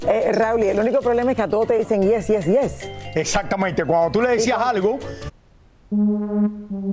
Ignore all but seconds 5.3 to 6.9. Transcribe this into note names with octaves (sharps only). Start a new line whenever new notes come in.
G#3
G3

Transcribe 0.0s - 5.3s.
Eh, Raúl, el único problema es que a todos te dicen yes, yes, yes. Exactamente, cuando tú le decías algo,